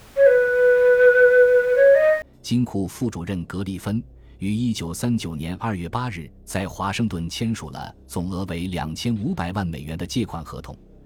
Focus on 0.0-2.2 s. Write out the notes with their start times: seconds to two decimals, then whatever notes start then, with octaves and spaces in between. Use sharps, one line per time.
0.16 C#5
0.26 B4
1.76 C#5
1.95 D#5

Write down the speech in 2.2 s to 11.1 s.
金库副主任格里芬，于一九三九年二月八日在华盛顿签署了总额为两千五百万美元的借款合同。